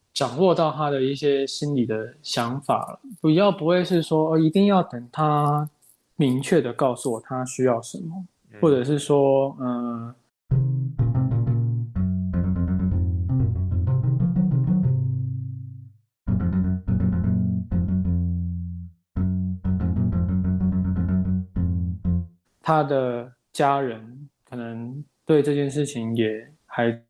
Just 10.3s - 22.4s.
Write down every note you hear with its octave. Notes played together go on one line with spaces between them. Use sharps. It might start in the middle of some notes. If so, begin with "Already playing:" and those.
C3 D#3
A#2 C#3
G#2 C3
A#2 C#3
A#2 C#3
F#2
F2
F#2
F2
F#2
F#2
F2 G#2
C3
F#2 A#2
F#2
F2 G#2
G#2 C3
C3 D#3
C#3 F3
D#3 F#3
C3 D#3
D#3 F#3
G#2 C3
F#2 A#2
F2 G#2
F#2
F#2
F#2 A#2
F#2 A#2
F2 G#2
F#2 A#2
F2 G#2
F#2
F2
F#2
F#2
F2 G#2
F#2 A#2
F2 G#2
F#2
F#2
F#2
F#2
F#2
F2 G#2
F#2
F#2
F2 G#2
F2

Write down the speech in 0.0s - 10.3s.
掌握到他的一些心理的想法，不要不会是说，一定要等他明确的告诉我他需要什么，或者是说，嗯、